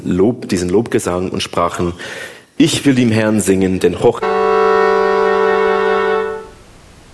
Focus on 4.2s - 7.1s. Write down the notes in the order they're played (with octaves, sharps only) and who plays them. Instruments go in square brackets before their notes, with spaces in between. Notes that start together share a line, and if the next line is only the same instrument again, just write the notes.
[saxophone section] G3 F#4 A4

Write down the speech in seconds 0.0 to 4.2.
Lob, diesen Lobgesang und sprachen, ich will dem Herrn singen, denn hoch